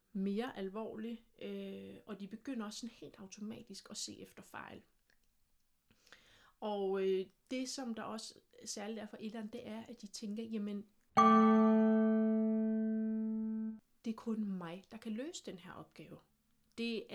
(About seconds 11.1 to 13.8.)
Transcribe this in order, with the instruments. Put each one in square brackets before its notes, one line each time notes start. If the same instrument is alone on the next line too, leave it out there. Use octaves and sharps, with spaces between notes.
[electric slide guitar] A3 [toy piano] G5 D6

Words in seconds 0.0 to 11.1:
mere alvorlig, øh, og de begynder også sådan helt automatisk at se efter fejl. Og øh, det, som der også særligt er for etteren, det er, at de tænker, jamen,